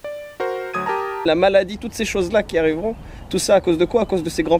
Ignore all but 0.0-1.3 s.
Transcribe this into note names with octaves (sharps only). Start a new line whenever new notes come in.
D5
F#4 A#4 C5
D2 F#3 D#6 G#6 D#7
G4 A#4 A5 A#5